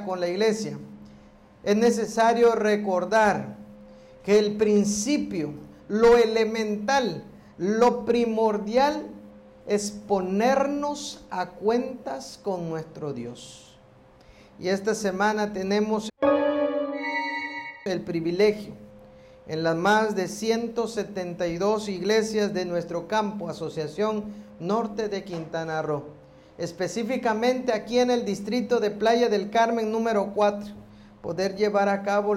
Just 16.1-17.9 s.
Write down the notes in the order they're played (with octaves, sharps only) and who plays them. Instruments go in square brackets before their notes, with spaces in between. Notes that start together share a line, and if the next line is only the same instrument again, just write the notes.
[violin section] C#4 B4 D5 [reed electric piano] D4 G#5 D#6 [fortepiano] C#5
[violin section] A#5 B6 C#7